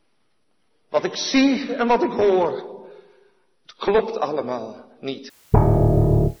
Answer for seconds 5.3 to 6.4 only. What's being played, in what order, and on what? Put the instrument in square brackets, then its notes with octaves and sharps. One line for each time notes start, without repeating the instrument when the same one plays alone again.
[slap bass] D1 G#2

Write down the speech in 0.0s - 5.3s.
Wat ik zie en wat ik hoor, het klopt allemaal niet.